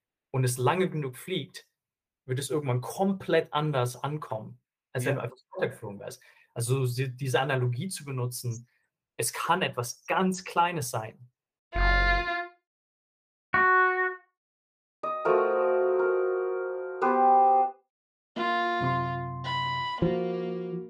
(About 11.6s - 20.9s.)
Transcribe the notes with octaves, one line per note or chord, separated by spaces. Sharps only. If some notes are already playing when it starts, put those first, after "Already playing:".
F#1 F4
F#4
D#5
F3 A3 F#4 A#4
A#4
B3 G4 B4 C5
A#3 F4
F#2 C3 C6
B5
F3 A#3 F#4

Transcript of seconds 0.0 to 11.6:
und es lange genug fliegt, wird es irgendwann komplett anders ankommen, als ja. wenn du einfach weitergeflogen wärst. Also diese Analogie zu benutzen, es kann etwas ganz Kleines sein.